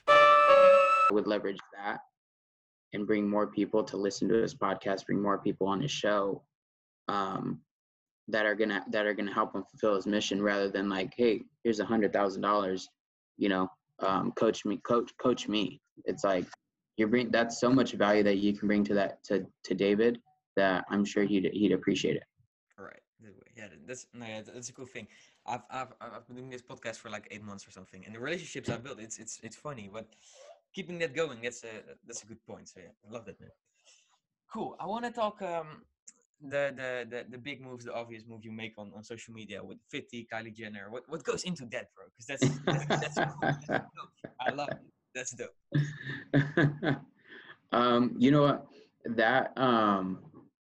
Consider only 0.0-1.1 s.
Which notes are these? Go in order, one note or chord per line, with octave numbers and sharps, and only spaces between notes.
D5 E6
C#5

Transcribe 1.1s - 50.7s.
would leverage that and bring more people to listen to his podcast bring more people on his show um, that are gonna that are gonna help him fulfill his mission rather than like hey here's a hundred thousand dollars you know um, coach me coach coach me it's like you bring that's so much value that you can bring to that to to david that i'm sure he'd he'd appreciate it Right. Yeah, that's no, yeah, that's a cool thing. I've I've I've been doing this podcast for like eight months or something, and the relationships I've built, it's it's it's funny, but keeping that going, that's a that's a good point. So yeah, I love that, man. Cool. I want to talk um the, the the the big moves, the obvious move you make on on social media with Fit Tea, Kylie Jenner. What what goes into that, bro? Because that's that's, that's cool. That's dope. I love it. That's dope. um, you know what? That um,